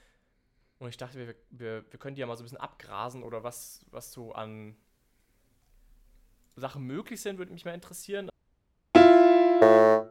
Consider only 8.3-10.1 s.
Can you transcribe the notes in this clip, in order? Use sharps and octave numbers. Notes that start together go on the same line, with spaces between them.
E4 F4
A2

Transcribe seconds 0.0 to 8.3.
Und ich dachte, wir, wir, wir können die ja mal so ein bisschen abgrasen oder was, was so an Sachen möglich sind, würde mich mal interessieren.